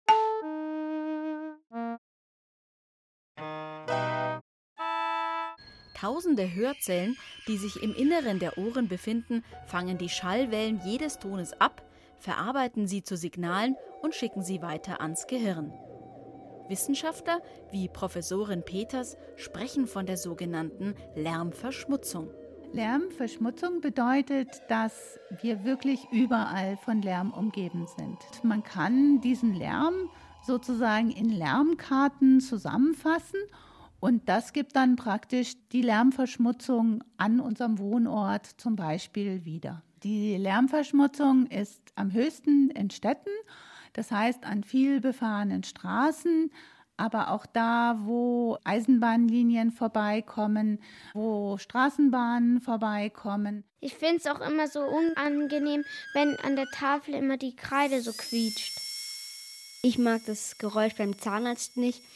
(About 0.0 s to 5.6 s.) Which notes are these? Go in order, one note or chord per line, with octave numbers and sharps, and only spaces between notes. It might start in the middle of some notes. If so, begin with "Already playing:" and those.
A4 A5
D#4
A#3
D#3
B2 G3 D#4 B4 E5 G5
E4 A5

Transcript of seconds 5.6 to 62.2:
Tausende Hörzellen, die sich im Inneren der Ohren befinden, fangen die Schallwellen jedes Tones ab, verarbeiten sie zu Signalen und schicken sie weiter ans Gehirn. Wissenschaftler wie Professorin Peters sprechen von der sogenannten Lärmverschmutzung. Lärmverschmutzung bedeutet, dass wir wirklich überall von Lärm umgeben sind. Man kann diesen Lärm sozusagen in Lärmkarten zusammenfassen und das gibt dann praktisch die Lärmverschmutzung an unserem Wohnort zum Beispiel wieder. Die Lärmverschmutzung ist am höchsten in Städten das heißt an viel befahrenen Straßen, aber auch da, wo Eisenbahnlinien vorbeikommen, wo Straßenbahnen vorbeikommen. Ich finde es auch immer so unangenehm, wenn an der Tafel immer die Kreide so quietscht. Ich mag das Geräusch beim Zahnarzt nicht.